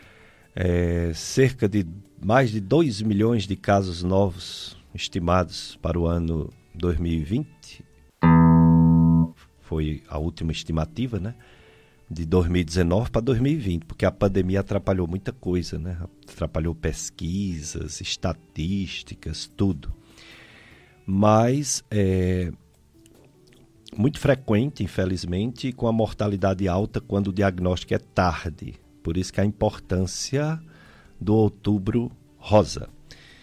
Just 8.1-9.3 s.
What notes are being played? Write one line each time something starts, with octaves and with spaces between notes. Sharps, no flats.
E2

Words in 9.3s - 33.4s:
foi a última estimativa, né? De 2019 para 2020, porque a pandemia atrapalhou muita coisa, né? Atrapalhou pesquisas, estatísticas, tudo. Mas é muito frequente, infelizmente, com a mortalidade alta quando o diagnóstico é tarde. Por isso que a importância do outubro rosa.